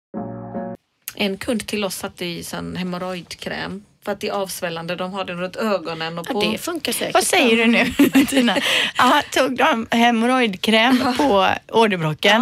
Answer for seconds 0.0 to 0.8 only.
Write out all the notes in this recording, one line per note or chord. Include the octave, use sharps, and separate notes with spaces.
A#1 A#2 F#3
A#2 F#3 C#5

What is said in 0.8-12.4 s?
En kund till oss satte i sån hemorrojdkräm för att det är avsvällande. De har den runt ögonen och Ja, på... det funkar säkert. Vad säger du nu Tina? Ja, tog de hemorrojdkräm på åderbråcken?